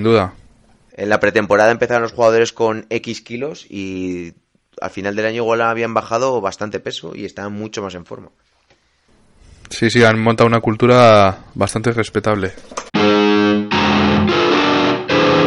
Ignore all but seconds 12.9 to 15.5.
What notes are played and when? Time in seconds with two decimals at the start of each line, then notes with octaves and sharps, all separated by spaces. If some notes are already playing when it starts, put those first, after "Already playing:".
12.95 G#3 D#4 G#4
13.72 F2 D3 G#3 F#4 A#5
14.29 F4 F#4 A4 B4
14.50 D4 F#4 A#4 D5
15.10 E2 D4 E4 G#4 B4 C5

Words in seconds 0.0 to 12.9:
duda. En la pretemporada empezaron los jugadores con X kilos y al final del año igual habían bajado bastante peso y estaban mucho más en forma. Sí, sí, han montado una cultura bastante respetable.